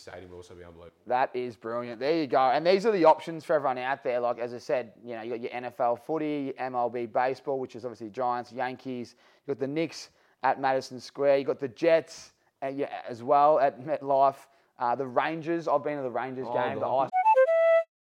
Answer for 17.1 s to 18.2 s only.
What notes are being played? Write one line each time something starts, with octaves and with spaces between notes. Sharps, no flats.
F#5
A5
C5
E5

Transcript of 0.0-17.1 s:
Stadium would also be unbelievable. That is brilliant. There you go. And these are the options for everyone out there. Like as I said, you know, you got your NFL footy, MLB baseball, which is obviously Giants, Yankees. You got the Knicks at Madison Square. You got the Jets and yeah, as well at MetLife. Uh, the Rangers, I've been to the Rangers Oh, game, the the hockey?